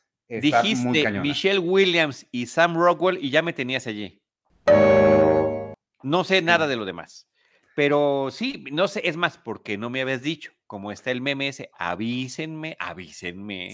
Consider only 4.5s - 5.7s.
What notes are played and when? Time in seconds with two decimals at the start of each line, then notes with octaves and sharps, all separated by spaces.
4.68 D#2 G#2 C#5 D5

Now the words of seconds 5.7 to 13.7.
No sé nada de lo demás. Pero sí, no sé, es más, porque no me habías dicho, como está el meme ese, avísenme, avísenme.